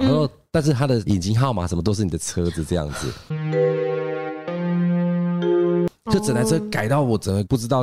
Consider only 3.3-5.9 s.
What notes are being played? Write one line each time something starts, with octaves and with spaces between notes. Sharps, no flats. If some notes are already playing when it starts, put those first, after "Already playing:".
Already playing: D#3
G4 B4
F3
F4 G#4